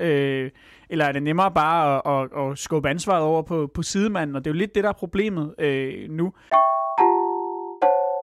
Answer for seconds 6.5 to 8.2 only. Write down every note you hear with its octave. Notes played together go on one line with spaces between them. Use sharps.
E5 G5 C#6
F4 G4 F#5 A5 A#5
C5 C#5 F#5 A5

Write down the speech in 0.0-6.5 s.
Øh, eller er det nemmere bare at, at, at skubbe ansvaret over på, på sidemanden? Og det er jo lidt det, der er problemet øh, nu.